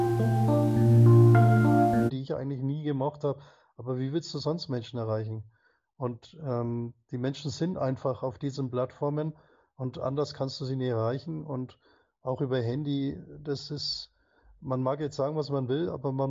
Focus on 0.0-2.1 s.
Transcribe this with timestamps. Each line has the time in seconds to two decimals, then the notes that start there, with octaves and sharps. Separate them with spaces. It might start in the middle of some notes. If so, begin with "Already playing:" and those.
Already playing: A#2 F4 G5
0.19 A3
0.48 D4
0.76 A#2
1.06 F4
1.34 A3 F5
1.64 D4
1.93 A#2